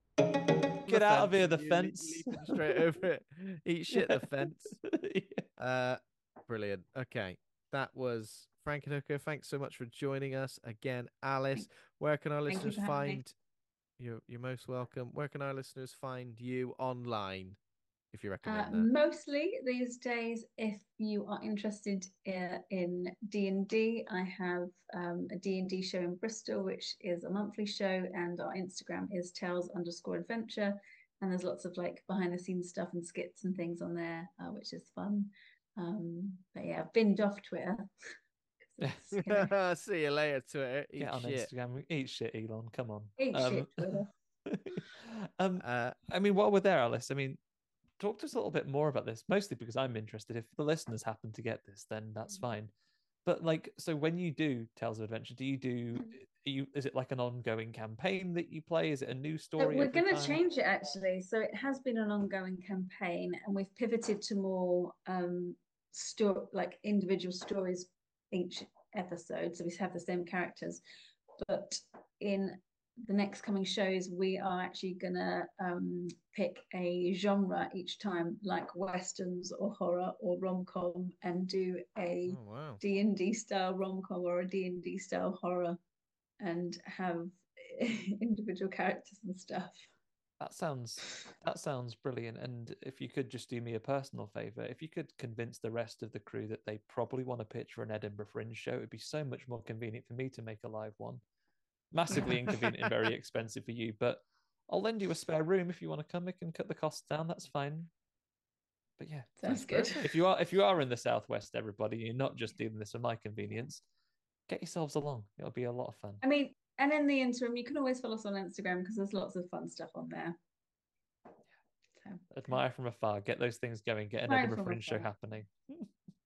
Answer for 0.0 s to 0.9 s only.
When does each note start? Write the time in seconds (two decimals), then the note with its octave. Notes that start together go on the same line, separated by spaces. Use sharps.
0.18 C#3 D#4
0.34 C#4
0.48 D#2 C#4
0.63 C#4